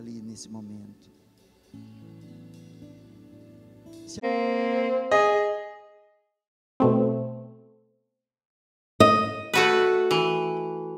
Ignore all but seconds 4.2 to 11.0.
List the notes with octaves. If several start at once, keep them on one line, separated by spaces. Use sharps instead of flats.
A#3 C4
G#4 D#5
G#4
B2 A3 C4
D#5
A3 F#4 B4
E3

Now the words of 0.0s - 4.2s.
ali nesse momento. Se